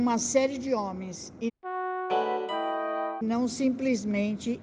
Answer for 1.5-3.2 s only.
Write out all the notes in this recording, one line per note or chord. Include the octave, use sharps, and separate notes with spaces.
F#4
D3 F#3 G#3 A3 B4
A3 E4 D#5 G5 B5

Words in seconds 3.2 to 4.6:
não simplesmente